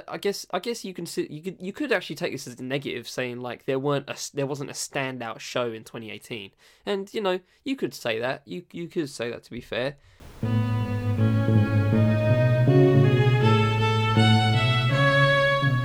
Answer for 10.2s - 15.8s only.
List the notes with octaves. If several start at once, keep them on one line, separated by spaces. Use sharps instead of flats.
A2 B3
G#2
A2 C#4
A2
G#2 C#4
A2 D#4
B2
C#3 F#4
A2
B2 G#4
A2 A4
A4
A2 F#5
B2 E5
C#3 C#5
C#3
B2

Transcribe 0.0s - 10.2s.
I guess I guess you can see you could you could actually take this as a negative, saying like there weren't a there wasn't a standout show in 2018, and you know you could say that you you could say that to be fair,